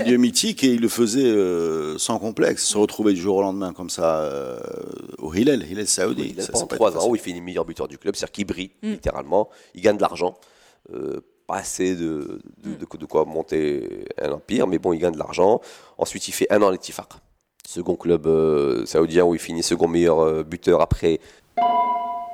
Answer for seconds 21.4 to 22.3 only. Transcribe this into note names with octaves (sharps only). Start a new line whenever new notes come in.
F5 B5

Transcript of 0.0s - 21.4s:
lieux mythiques, et il le faisait euh, sans complexe. Se retrouver du jour au lendemain comme ça euh, au Hillel, Hillel Saoudi. Il a ça, pendant c'est pas trois ans où il finit meilleur buteur du club, c'est-à-dire qu'il brille littéralement, il gagne de l'argent, euh, pas assez de, de, de- de quoi monter un empire, mais bon, il gagne de l'argent. Ensuite, il fait un an à l'Etifaq, second club euh, saoudien où il finit second meilleur euh, buteur après